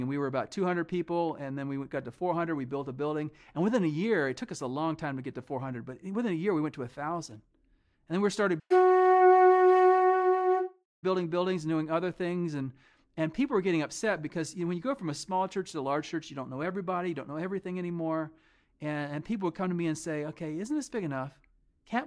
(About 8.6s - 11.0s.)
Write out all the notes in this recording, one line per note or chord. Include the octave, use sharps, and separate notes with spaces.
F#4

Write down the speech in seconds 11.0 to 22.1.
building buildings and doing other things, and and people were getting upset because you know, when you go from a small church to a large church, you don't know everybody, you don't know everything anymore, and, and people would come to me and say, "Okay, isn't this big enough? Can't